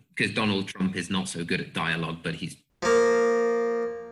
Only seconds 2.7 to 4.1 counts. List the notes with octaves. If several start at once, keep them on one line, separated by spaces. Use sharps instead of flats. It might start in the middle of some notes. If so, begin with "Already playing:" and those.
F3 A#3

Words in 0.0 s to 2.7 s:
because Donald Trump is not so good at dialogue, but he's